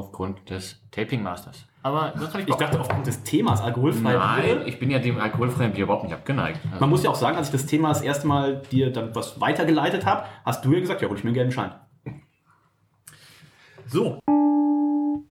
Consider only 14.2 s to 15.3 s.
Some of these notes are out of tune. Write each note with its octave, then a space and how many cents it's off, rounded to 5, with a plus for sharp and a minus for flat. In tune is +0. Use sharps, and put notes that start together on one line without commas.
D4 +0 G#5 -10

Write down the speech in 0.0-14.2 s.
aufgrund des Taping Masters. Aber das ich, ich dachte aufgrund des Themas alkoholfreie Nein, Bier. ich bin ja dem alkoholfreien Bier überhaupt nicht abgeneigt. Also Man muss ja auch sagen, als ich das Thema das erste Mal dir dann was weitergeleitet habe, hast du ja gesagt, ja, hol ich mir einen gelben Schein. So,